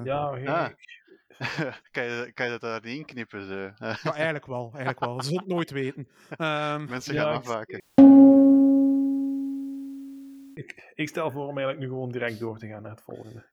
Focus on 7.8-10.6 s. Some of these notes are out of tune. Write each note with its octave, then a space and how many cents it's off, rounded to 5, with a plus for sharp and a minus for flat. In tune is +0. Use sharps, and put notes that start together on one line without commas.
C#4 -20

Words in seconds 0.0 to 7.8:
Ja, hey, Ah. kan, je, kan je dat daar niet? Zo? Maar eigenlijk wel, eigenlijk wel. Ze zullen het nooit weten. Ehm, Mensen ja, gaan ik, afwaken.